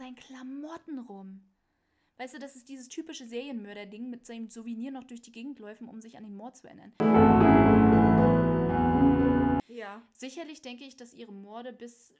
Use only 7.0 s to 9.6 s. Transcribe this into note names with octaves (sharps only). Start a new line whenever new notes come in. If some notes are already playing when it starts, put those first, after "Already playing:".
Already playing: E3 A3 D4 E4 F#4 G#4
G#1 F#4 A4
F#2 E4 G#4
A3
E3
B3
F#3
E2
C#3
B3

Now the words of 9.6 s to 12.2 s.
Ja. Sicherlich denke ich, dass ihre Morde, bis,